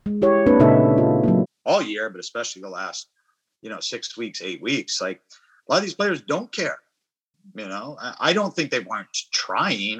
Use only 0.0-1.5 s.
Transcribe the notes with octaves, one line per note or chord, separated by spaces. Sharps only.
G#3
E4 G4 C#5
A#3 C4 D4 B4
A#2 C#3 D#4 A4 E5
F4
F#3 A3 A#3